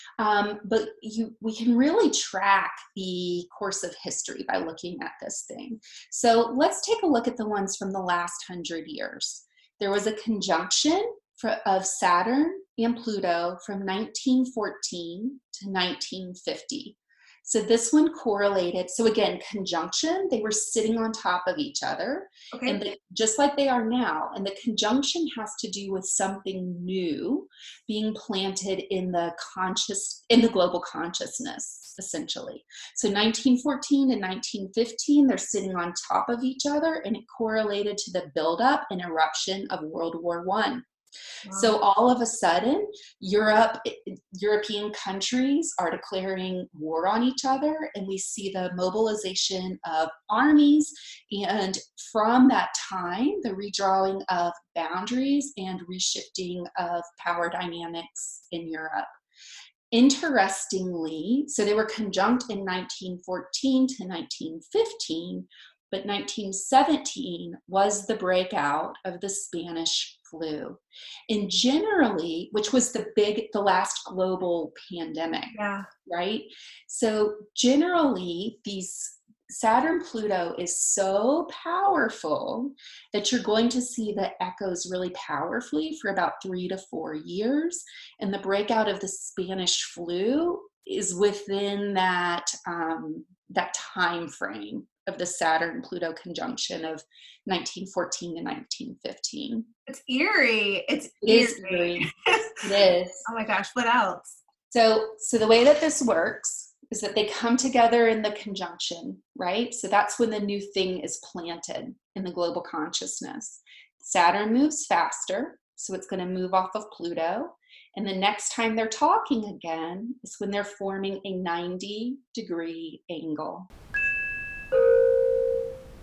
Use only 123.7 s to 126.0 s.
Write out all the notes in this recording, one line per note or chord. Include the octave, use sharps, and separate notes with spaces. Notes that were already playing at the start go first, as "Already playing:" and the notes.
G#6 E7
A#4 C5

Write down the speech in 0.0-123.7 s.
um, but you we can really track the course of history by looking at this thing. So let's take a look at the ones from the last hundred years. There was a conjunction for, of Saturn and Pluto from 1914 to 1950. So this one correlated. So again, conjunction, they were sitting on top of each other. Okay. And the, just like they are now. And the conjunction has to do with something new being planted in the conscious, in the global consciousness, essentially. So 1914 and 1915, they're sitting on top of each other and it correlated to the buildup and eruption of World War One. So all of a sudden, Europe, eh, eh, European countries are declaring war on each other, and we see the mobilization of armies. And from that time, the redrawing of boundaries and reshifting of power dynamics in Europe. Interestingly, so they were conjunct in 1914 to 1915, but 1917 was the breakout of the Spanish flu. And generally, which was the big, the last global pandemic, yeah. right? So generally, these Saturn Pluto is so powerful that you're going to see the echoes really powerfully for about three to four years. And the breakout of the Spanish flu is within that um, that time frame of the Saturn Pluto conjunction of 1914 to 1915. It's eerie. It's it eerie. eerie. it is. Oh my gosh, what else? So so the way that this works is that they come together in the conjunction, right? So that's when the new thing is planted in the global consciousness. Saturn moves faster, so it's going to move off of Pluto. And the next time they're talking again is when they're forming a 90 degree angle.